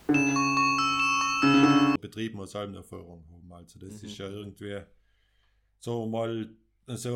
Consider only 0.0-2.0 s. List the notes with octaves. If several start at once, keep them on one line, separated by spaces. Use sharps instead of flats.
D3
C#3 E7
C#6
C#6
E6
E7
C#6
C#3 E6
C#3
D3 E6